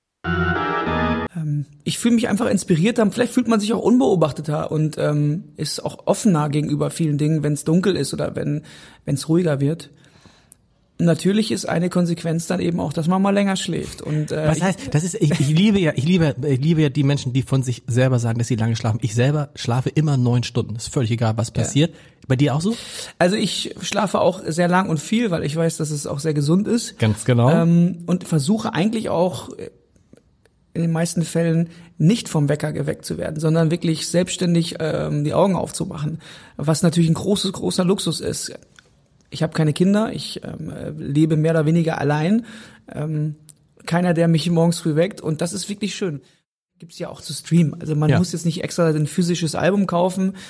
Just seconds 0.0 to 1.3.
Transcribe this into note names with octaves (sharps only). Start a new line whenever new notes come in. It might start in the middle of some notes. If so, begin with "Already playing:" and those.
F2 E3 F#4 F5
D4 E4 G4 G#4 A#4
E2 A#3 B3 G#4 D#5 A5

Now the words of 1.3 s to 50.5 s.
ich fühle mich einfach inspirierter, vielleicht fühlt man sich auch unbeobachteter und ähm, ist auch offener gegenüber vielen Dingen, wenn es dunkel ist oder wenn es ruhiger wird. Natürlich ist eine Konsequenz dann eben auch, dass man mal länger schläft. Und äh, Was ich- heißt, das ist, ich, ich liebe ja, ich liebe, ich liebe ja die Menschen, die von sich selber sagen, dass sie lange schlafen. Ich selber schlafe immer neun Stunden. Ist völlig egal, was passiert. Bei dir auch so? Also ich schlafe auch sehr lang und viel, weil ich weiß, dass es auch sehr gesund ist. Ganz genau. Ähm, und versuche eigentlich auch in den meisten Fällen nicht vom Wecker geweckt zu werden, sondern wirklich selbstständig ähm, die Augen aufzumachen. Was natürlich ein großes, großer Luxus ist. Ich habe keine Kinder, ich ähm, äh, lebe mehr oder weniger allein. Ähm, keiner, der mich morgens früh weckt und das ist wirklich schön. Gibt's ja auch zu streamen. Also man Ja. muss jetzt nicht extra ein physisches Album kaufen,